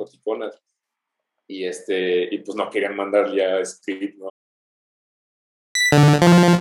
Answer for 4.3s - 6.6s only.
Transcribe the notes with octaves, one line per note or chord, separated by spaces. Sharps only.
B6
D3
F3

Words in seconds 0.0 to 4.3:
Goticonas. Y, este, y pues no querían mandar ya script, ¿no?